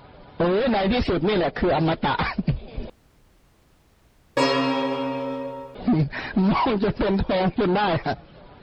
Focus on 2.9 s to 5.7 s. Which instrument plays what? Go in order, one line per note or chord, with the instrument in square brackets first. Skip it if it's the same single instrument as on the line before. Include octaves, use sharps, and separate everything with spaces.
[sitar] C3 A#4 C#5